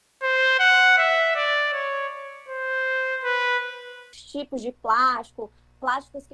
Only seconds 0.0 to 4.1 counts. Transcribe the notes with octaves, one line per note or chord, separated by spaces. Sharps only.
C5
F#5
E5
D5
C#5
C5
B4